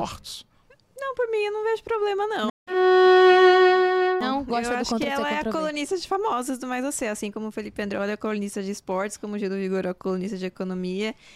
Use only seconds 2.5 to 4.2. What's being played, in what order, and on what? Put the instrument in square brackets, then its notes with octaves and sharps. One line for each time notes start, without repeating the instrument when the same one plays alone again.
[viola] F#4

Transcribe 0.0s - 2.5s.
forte. Não, por mim, eu não vejo problema, não.